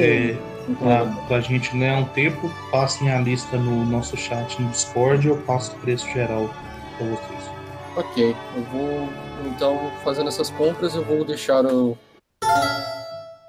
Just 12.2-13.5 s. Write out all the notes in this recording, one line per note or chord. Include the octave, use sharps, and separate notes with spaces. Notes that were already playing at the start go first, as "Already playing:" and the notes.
A4
F5
C#4
E5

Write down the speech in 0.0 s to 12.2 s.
É, um Pra, pra gente ganhar um tempo, passem a lista no nosso chat no Discord eu passo o preço geral pra vocês. Ok, eu vou. Então, fazendo essas compras, eu vou deixar o-